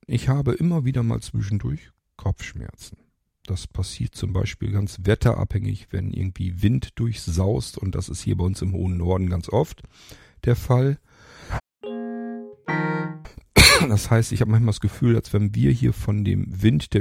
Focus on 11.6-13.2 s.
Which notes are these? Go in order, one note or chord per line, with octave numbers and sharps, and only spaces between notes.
A#3 G#4 C5
D#3 F3 F4 A#4 A5 B6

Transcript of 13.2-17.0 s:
Das heißt, ich habe manchmal das Gefühl, als wenn wir hier von dem Wind, der